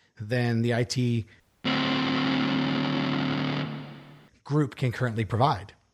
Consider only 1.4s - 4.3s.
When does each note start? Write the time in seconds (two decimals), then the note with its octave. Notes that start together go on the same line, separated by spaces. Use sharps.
1.65 D2 C4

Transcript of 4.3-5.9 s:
group can currently provide.